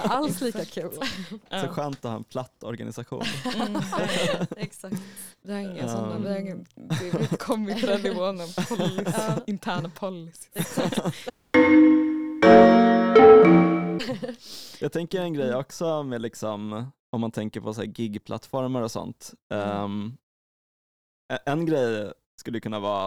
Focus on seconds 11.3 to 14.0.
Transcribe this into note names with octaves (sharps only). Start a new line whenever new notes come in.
C4 D#4 B4
F#3 A#3 E4 A4
C4 A4
F3 E4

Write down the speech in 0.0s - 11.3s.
alls lika kul. Så skönt att ha en platt organisation. Mm. Exakt. Det har inga sådana, vi har inte kommit till den nivån av policy, interna policy.